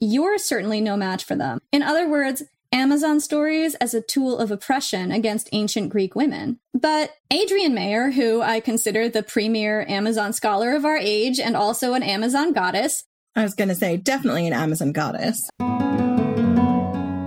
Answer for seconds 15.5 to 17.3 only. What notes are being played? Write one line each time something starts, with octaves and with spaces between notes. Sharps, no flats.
B3
A2
C#4
A2
B3
D3 A3
A#3
F#2
B3
F#2
F#2 C#4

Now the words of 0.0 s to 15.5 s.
You're certainly no match for them. In other words, Amazon stories as a tool of oppression against ancient Greek women. But Adrienne Mayor, who I consider the premier Amazon scholar of our age and also an Amazon goddess, I was going to say, definitely an Amazon goddess.